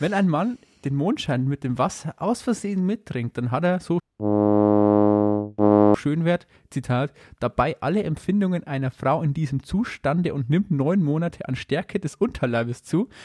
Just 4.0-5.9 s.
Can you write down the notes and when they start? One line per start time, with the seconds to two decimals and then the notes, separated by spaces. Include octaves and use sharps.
4.22 G#2
5.59 G#2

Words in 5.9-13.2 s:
Schönwert, Zitat, dabei alle Empfindungen einer Frau in diesem Zustande und nimmt neun Monate an Stärke des Unterleibes zu